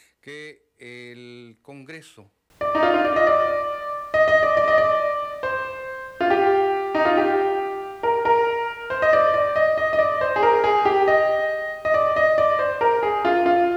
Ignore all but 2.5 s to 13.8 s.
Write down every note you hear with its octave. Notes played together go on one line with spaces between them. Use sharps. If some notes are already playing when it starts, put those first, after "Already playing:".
D5
D#4
F4
F4
D5
D#5
D5
D#5
D#5
D5
D5
D#5
D5
C5
F4
G4
D#4
F4
G4
A#4
A#4
C5
D#5
D5
D5
D#5
D#5
D#5
D5
C5
G#4
A#4
G#4
G4
D#5
D#5
D5
D#5
D5
C5
A#4
G#4
F4
F4